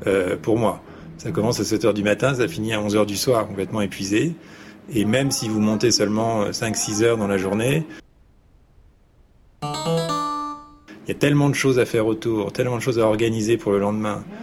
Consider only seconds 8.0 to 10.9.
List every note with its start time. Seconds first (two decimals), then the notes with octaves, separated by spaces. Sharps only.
9.63 D3
9.74 D#4
9.86 E3
9.97 E4
10.09 D4